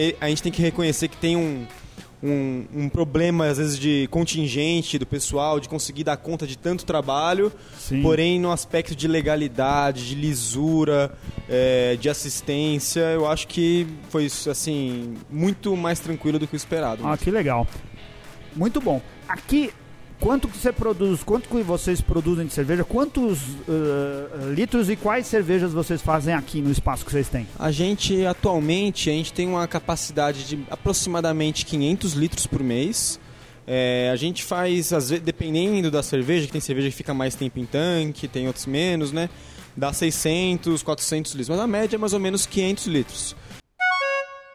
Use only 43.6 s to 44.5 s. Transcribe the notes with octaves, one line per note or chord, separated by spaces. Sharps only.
F#5
C#6
C#5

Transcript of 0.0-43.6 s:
a gente tem que reconhecer que tem um, um, um problema, às vezes, de contingente do pessoal, de conseguir dar conta de tanto trabalho, Sim. porém, no aspecto de legalidade, de lisura, é, de assistência, eu acho que foi, assim, muito mais tranquilo do que o esperado. Ah, que legal. Muito bom. Aqui, quanto que você produz, quanto que vocês produzem de cerveja? Quantos uh, litros e quais cervejas vocês fazem aqui no espaço que vocês têm? A gente, atualmente, a gente tem uma capacidade de aproximadamente 500 litros por mês. É, a gente faz, às vezes, dependendo da cerveja, que tem cerveja que fica mais tempo em tanque, tem outros menos, né? Dá 600, 400 litros. Mas a média é mais ou menos 500 litros.